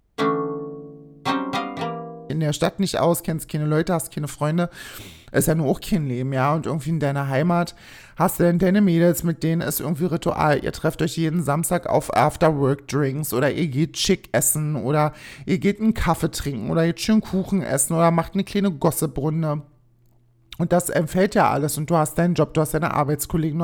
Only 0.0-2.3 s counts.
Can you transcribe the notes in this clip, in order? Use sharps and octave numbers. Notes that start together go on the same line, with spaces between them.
D3 E3 A3 C#4 D4
F#3 G3 C4 C#4 D#4 C5
G3 B3 D#5 F5
E3 G3 A#3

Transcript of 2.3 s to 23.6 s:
in der Stadt nicht aus, kennst keine Leute, hast keine Freunde, ist ja nur auch kein Leben, ja, und irgendwie in deiner Heimat hast du denn deine Mädels, mit denen ist irgendwie Ritual. Ihr trefft euch jeden Samstag auf After-Work-Drinks oder ihr geht schick essen oder ihr geht einen Kaffee trinken oder ihr geht schön Kuchen essen oder macht eine kleine Gossip-Runde. Und das empfällt ja alles und du hast deinen Job, du hast deine Arbeitskollegen, du